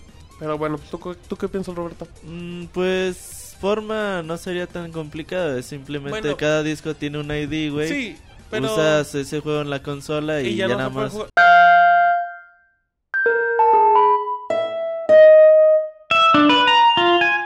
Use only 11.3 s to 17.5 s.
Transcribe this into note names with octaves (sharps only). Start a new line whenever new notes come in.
F5 F6 G6
G6
A#4
A5
G#4
B5
E5
D#5
E5
D4
B4
A#5
F4
G#5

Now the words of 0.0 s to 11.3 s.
Pero bueno, ¿tú, tú qué piensas, Roberto? Mm, pues forma no sería tan complicado, es simplemente Bueno. cada disco tiene un ID, güey. Sí, pero Usas ese juego en la consola y, Y ya ya, no nada más. jugar.